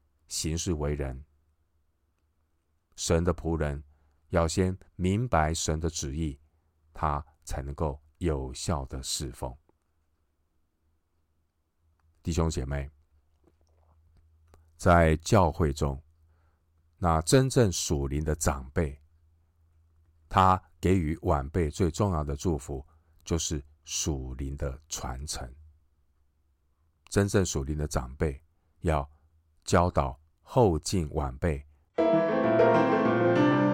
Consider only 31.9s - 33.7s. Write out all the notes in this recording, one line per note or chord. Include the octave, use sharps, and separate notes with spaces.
A#3 E4
E3
A3 C4
A#2 E4
A3 A#3 C4 A#4
E3 C4 C5
A3 C4
A#2
F3 C4
C3 D4 D5
G3 C4